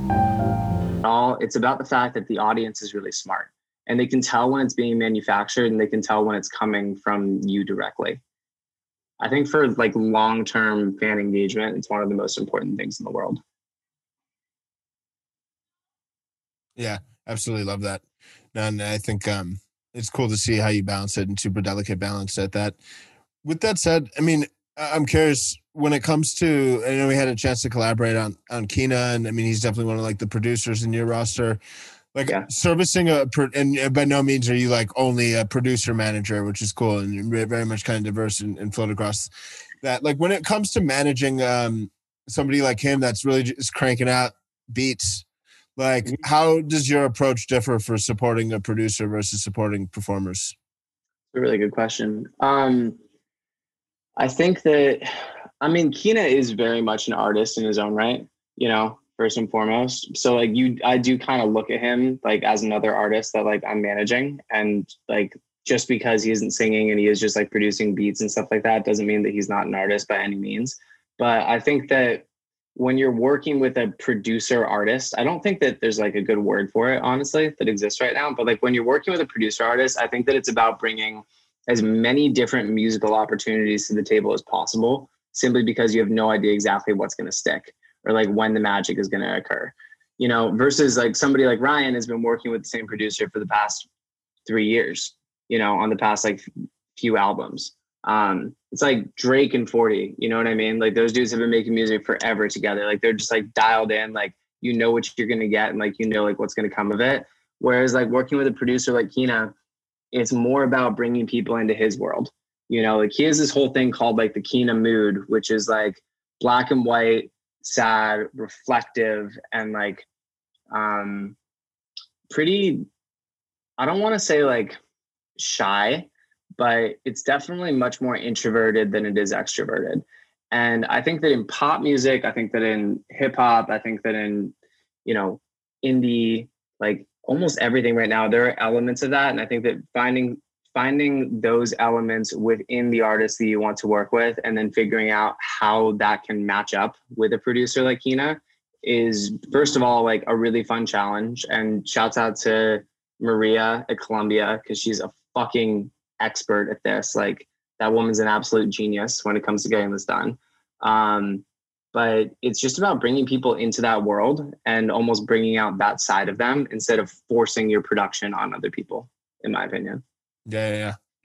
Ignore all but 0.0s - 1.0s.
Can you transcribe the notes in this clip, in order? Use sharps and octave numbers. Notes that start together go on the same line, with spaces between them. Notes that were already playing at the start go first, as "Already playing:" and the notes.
Already playing: C2
A2 G5
A1 F5
F2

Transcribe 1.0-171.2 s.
all, it's about the fact that the audience is really smart and they can tell when it's being manufactured and they can tell when it's coming from you directly. I think for like long-term fan engagement, it's one of the most important things in the world. Yeah, absolutely love that. And I think um, it's cool to see how you balance it and super delicate balance at that. With that said, I mean, I'm curious when it comes to. I know we had a chance to collaborate on on Kina, and I mean, he's definitely one of like the producers in your roster like yeah. servicing a and by no means are you like only a producer manager which is cool and very much kind of diverse and, and float across that like when it comes to managing um somebody like him that's really just cranking out beats like mm-hmm. how does your approach differ for supporting a producer versus supporting performers a really good question um i think that i mean kina is very much an artist in his own right you know first and foremost. So like you I do kind of look at him like as another artist that like I'm managing and like just because he isn't singing and he is just like producing beats and stuff like that doesn't mean that he's not an artist by any means. But I think that when you're working with a producer artist, I don't think that there's like a good word for it, honestly, that exists right now. But like when you're working with a producer artist, I think that it's about bringing as many different musical opportunities to the table as possible, simply because you have no idea exactly what's going to stick or like when the magic is going to occur. You know versus like somebody like ryan has been working with the same producer for the past three years you know on the past like few albums. Um it's like drake and 40 you know what i mean? Like those dudes have been making music forever together. Like they're just like dialed in like you know what you're going to get and like you know like what's going to come of it. Whereas like working with a producer like kina it's more about bringing people into his world. You know like he has this whole thing called like the kina mood which is like black and white sad, reflective, and like um pretty I don't want to say like shy, but it's definitely much more introverted than it is extroverted. And I think that in pop music, I think that in hip hop, I think that in, you know, indie, like almost everything right now, there are elements of that. And I think that finding finding those elements within the artist that you want to work with and then figuring out how that can match up with a producer like Kina is first of all like a really fun challenge. And shouts out to Maria at Columbia because she's a fucking expert at this. Like that woman's an absolute genius when it comes to getting this done. Um, but it's just about bringing people into that world and almost bringing out that side of them instead of forcing your production on other people in my opinion yeah, yeah, yeah,